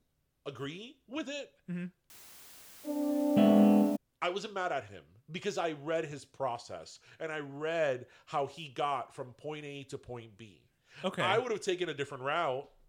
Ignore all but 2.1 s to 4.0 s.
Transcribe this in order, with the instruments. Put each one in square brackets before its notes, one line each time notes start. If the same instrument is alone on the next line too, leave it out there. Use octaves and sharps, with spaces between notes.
[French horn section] C4 D4
[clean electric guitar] G#3 B3 E5